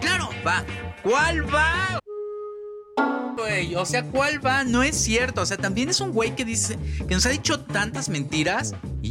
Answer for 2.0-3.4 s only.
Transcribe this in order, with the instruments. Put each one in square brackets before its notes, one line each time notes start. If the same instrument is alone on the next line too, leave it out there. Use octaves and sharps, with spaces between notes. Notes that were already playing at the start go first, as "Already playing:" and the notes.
[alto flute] G#4
[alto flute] B3 [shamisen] C#4 E4 A4